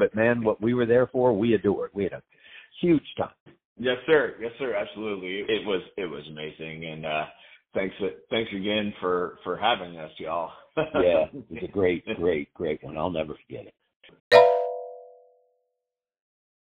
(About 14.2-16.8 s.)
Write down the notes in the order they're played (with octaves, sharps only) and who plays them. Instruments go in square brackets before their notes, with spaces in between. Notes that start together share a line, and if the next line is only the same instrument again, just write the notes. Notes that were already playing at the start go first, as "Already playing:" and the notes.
[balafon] B4 D5 E5 F5 A#5 B5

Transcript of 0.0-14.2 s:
But man, what we were there for, we adored. We had a huge time. Yes, sir. Yes, sir. Absolutely. It was it was amazing, and uh thanks thanks again for for having us, y'all. Yeah, it was a great, great, great one. I'll never forget it.